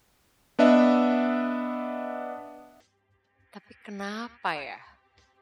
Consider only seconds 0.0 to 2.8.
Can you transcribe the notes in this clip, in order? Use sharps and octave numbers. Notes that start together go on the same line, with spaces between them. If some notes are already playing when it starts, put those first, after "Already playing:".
B3 D4 D#5 E5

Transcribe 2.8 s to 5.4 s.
Tapi kenapa ya?